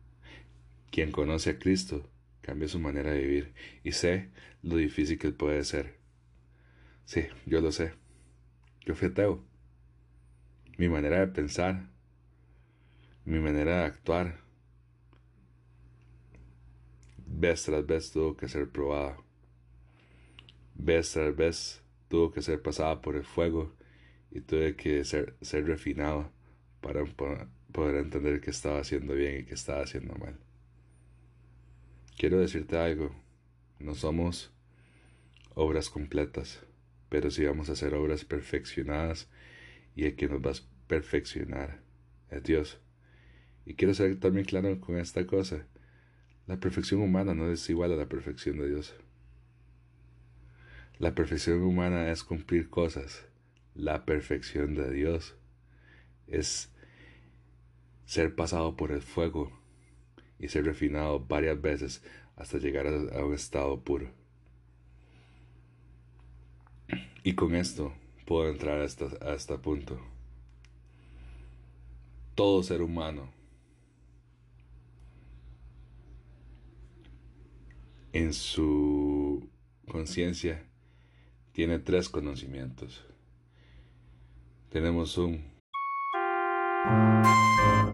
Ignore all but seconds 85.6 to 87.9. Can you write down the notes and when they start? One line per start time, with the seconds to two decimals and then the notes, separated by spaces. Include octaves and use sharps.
85.74 C#6
86.13 F4 G4
86.86 A2
87.24 C6
87.57 A1 G#2 C5 D5